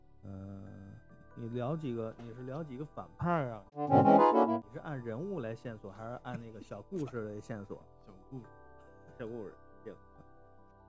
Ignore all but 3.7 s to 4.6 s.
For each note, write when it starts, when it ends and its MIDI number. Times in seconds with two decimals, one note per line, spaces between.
3.75 3.85 50
3.90 4.00 44
3.90 4.00 47
3.90 4.00 50
3.90 4.00 60
3.90 4.00 61
4.03 4.16 52
4.03 4.16 56
4.03 4.16 60
4.03 4.16 61
4.18 4.30 63
4.18 4.30 65
4.18 4.30 68
4.18 4.30 71
4.33 4.43 58
4.33 4.43 61
4.33 4.43 62
4.33 4.43 64
4.33 4.43 66
4.33 4.43 69
4.46 4.55 45
4.46 4.55 58
4.46 4.55 64